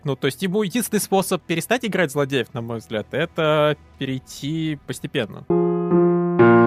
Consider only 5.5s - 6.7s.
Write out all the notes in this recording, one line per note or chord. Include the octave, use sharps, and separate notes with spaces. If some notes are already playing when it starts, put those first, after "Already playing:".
Already playing: F3 G#4
F3
A#2